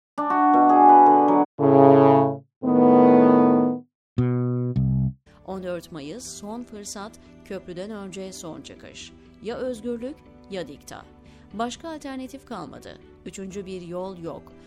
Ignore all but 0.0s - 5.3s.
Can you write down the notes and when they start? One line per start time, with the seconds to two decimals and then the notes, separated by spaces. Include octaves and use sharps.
0.18 D4
0.30 F#4
0.53 B2
0.69 G#4
0.89 B4
1.06 D3
1.28 F#3
1.60 A2 C#3
2.64 A2 D#3 B3
4.18 B2
4.76 C2